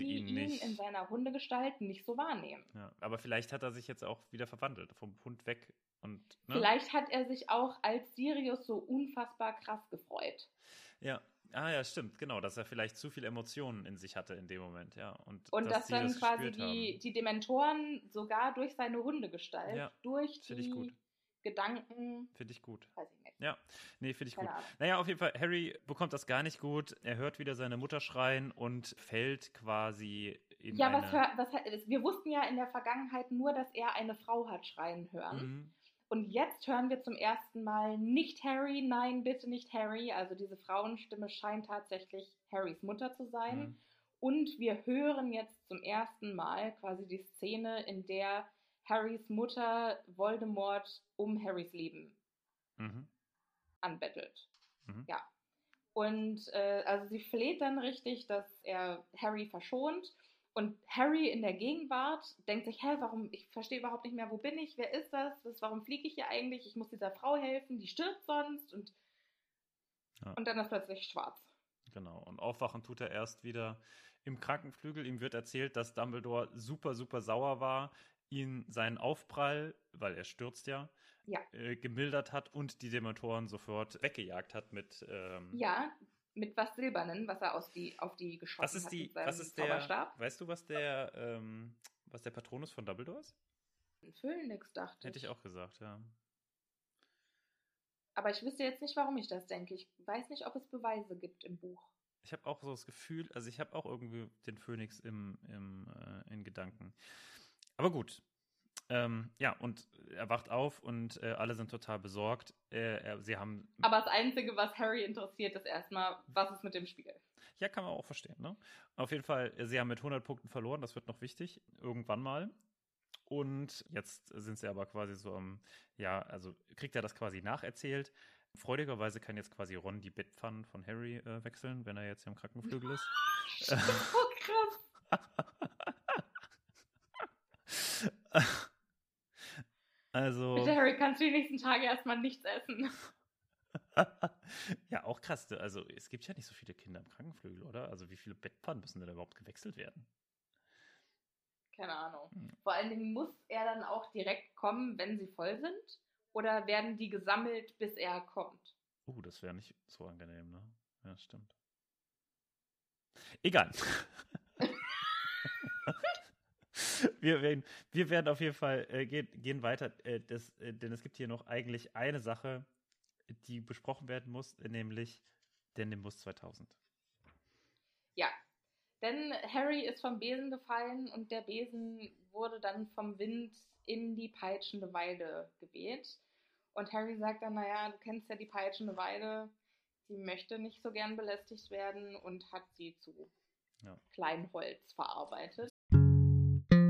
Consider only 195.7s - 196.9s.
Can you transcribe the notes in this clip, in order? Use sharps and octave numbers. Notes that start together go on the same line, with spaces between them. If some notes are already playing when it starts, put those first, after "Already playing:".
F#2 C#3
F3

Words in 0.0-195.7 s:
sie, ihn ihn, in seiner Hundegestalt nicht so wahrnehmen. Ja, aber vielleicht hat er sich jetzt auch wieder verwandelt, vom Hund weg und ne? Vielleicht hat er sich auch als Sirius so unfassbar krass gefreut. Ja, ah ja, stimmt, genau, dass er vielleicht zu viel Emotionen in sich hatte in dem Moment, ja. Und, Und dass sie dann das quasi die, die Dementoren sogar durch seine Hundegestalt, Ja, durch find ich gut. die Gedanken, Finde ich gut. weiß ich nicht. Ja, nee, finde ich Keine gut. Ahnung. Naja, auf jeden Fall, Harry bekommt das gar nicht gut. Er hört wieder seine Mutter schreien und fällt quasi in Ja, eine... was, was wir wussten ja in der Vergangenheit nur, dass er eine Frau hat schreien hören. Mhm. Und jetzt hören wir zum ersten Mal nicht Harry, nein, bitte nicht Harry. Also diese Frauenstimme scheint tatsächlich Harrys Mutter zu sein. Mhm. Und wir hören jetzt zum ersten Mal quasi die Szene, in der Harrys Mutter Voldemort um Harrys Leben Mhm. anbettelt. Mhm. Ja. Und äh, also sie fleht dann richtig, dass er Harry verschont. Und Harry in der Gegenwart denkt sich, hä, warum, ich verstehe überhaupt nicht mehr, wo bin ich, wer ist das, Was, warum fliege ich hier eigentlich, ich muss dieser Frau helfen, die stirbt sonst. Und, Ja. und dann ist plötzlich schwarz. Genau. Und aufwachen tut er erst wieder im Krankenflügel. Ihm wird erzählt, dass Dumbledore super, super sauer war, ihn seinen Aufprall, weil er stürzt ja, Ja. äh, gemildert hat und die Dementoren sofort weggejagt hat mit. Ähm, Ja, mit was Silbernen, was er aus die, auf die geschossen was ist hat die, seinem was ist der, Zauberstab. weißt du, was der, ähm, was der Patronus von Dumbledore ist? Ein Phönix, dachte Hätte ich auch gesagt, ja. Aber ich wüsste jetzt nicht, warum ich das denke. Ich weiß nicht, ob es Beweise gibt im Buch. Ich habe auch so das Gefühl, also ich habe auch irgendwie den Phönix im, im, äh, in Gedanken. Aber gut. Ähm, ja, und er wacht auf und äh, alle sind total besorgt. Äh, er, sie haben. Aber das Einzige, was Harry interessiert, ist erstmal, was ist mit dem Spiel? Ja, kann man auch verstehen, ne? Auf jeden Fall, äh, sie haben mit 100 Punkten verloren, das wird noch wichtig, irgendwann mal. Und jetzt sind sie aber quasi so am, ja, also kriegt er das quasi nacherzählt. Freudigerweise kann jetzt quasi Ron die Bettpfannen von Harry äh, wechseln, wenn er jetzt hier im Krankenflügel ist. Oh, krass. Also, Bitte, Harry, kannst du die nächsten Tage erstmal nichts essen? ja, auch krass. Also, es gibt ja nicht so viele Kinder im Krankenflügel, oder? Also, wie viele Bettpfannen müssen denn da überhaupt gewechselt werden? Keine Ahnung. Hm. Vor allen Dingen muss er dann auch direkt kommen, wenn sie voll sind? Oder werden die gesammelt, bis er kommt? Uh, das wäre nicht so angenehm, ne? Ja, stimmt. Egal. wir, werden, wir werden auf jeden Fall äh, gehen, gehen weiter, äh, das, äh, denn es gibt hier noch eigentlich eine Sache, die besprochen werden muss, nämlich der Nimbus 2000. Ja. Denn Harry ist vom Besen gefallen und der Besen wurde dann vom Wind in die peitschende Weide geweht. Und Harry sagt dann, naja, du kennst ja die peitschende Weide, die möchte nicht so gern belästigt werden und hat sie zu Ja. Kleinholz verarbeitet.